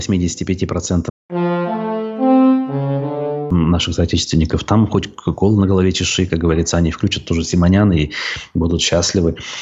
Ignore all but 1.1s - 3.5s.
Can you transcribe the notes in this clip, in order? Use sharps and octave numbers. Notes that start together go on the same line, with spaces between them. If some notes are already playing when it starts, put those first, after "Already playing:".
F3
A3
C4
C#3
D3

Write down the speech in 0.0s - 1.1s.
85%